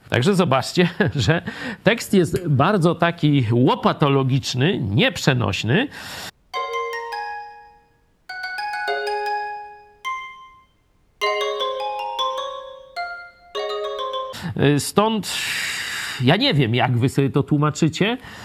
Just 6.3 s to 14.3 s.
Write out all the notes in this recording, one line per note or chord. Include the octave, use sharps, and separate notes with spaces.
A#4 C#5 F#5 C6 C7
C6 C7
A#5 A#6
G#5 G#6
F#5 F#6
F#5 F#6
G#5 G#6
F#5 F#6
G#4 C#5 F5 F#5 F#6
G#5 G#6
G#5 G#6
C6 C7
G#4 D#5 F#5 C6 C7
C#5 C#6
C5 C6
G#5
A#5
C5 C6
C#5 C#6
F5 F6
G#4 C#5 D#5 F#5 C#6
D#5 D#6
C#5 C#6
C5 C6
C5 C6